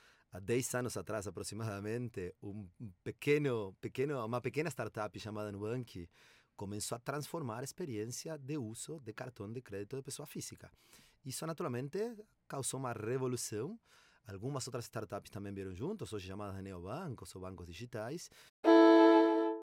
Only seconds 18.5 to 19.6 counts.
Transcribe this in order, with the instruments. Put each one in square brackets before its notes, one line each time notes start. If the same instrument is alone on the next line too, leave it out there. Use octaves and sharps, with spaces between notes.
[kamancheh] E4 A4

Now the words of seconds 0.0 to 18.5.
há 10 anos atrás aproximadamente, um pequeno, pequeno, uma pequena startup chamada Nubank começou a transformar a experiência de uso de cartão de crédito de pessoa física. Isso naturalmente causou uma revolução Algumas outras startups também vieram juntos, hoje chamadas de neobancos ou bancos digitais,